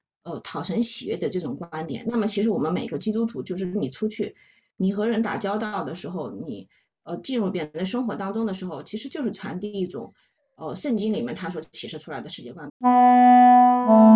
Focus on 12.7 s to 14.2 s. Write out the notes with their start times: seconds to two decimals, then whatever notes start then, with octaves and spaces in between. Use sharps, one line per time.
12.83 B3
13.85 A3